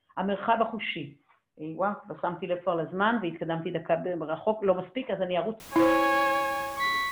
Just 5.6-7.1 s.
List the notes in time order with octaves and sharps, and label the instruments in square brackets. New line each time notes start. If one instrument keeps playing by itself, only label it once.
[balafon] E4 C5 [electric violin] C#5 G#5
[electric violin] C#6 B6